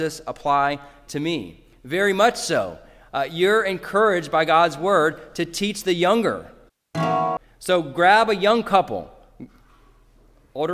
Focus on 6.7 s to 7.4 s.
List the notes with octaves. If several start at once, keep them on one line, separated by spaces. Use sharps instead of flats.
E3 A#3 B3 C#4